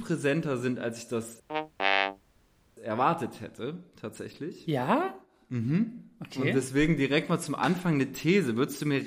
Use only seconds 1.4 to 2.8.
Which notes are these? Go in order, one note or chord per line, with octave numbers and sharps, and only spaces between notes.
D#3
G2